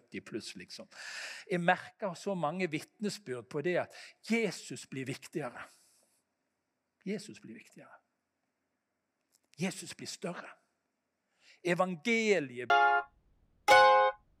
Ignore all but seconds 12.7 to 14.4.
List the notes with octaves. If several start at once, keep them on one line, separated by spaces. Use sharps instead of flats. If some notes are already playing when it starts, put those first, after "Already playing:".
Already playing: F4 G#4 C#5 F5
G#4 C5 F#5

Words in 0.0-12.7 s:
70 pluss. liksom. Jeg merker så mange vitnesbyrd på det at Jesus blir viktigere. Jesus blir viktigere. Jesus blir større. Evangeliet